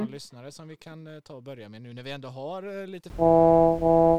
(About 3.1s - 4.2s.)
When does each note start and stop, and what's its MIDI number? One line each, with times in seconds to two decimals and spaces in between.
3.20 3.74 52
3.81 4.14 52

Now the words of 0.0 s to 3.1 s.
någon lyssnare som vi kan ta och börja med nu när vi ändå har lite